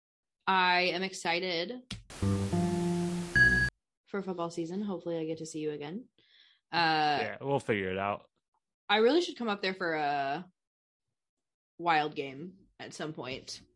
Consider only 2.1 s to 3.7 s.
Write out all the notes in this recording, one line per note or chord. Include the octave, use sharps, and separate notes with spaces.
G2
F3
B1 G#6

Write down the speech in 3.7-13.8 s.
for football season hopefully i get to see you again uh yeah, we'll figure it out. I really should come up there for a wild game at some point.